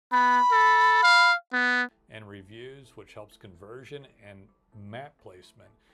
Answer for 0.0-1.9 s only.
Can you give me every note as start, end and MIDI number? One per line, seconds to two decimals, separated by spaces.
0.12 0.39 59
0.12 1.29 83
0.52 1.00 69
1.03 1.34 77
1.53 1.83 59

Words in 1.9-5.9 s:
and reviews, which helps conversion and map placement.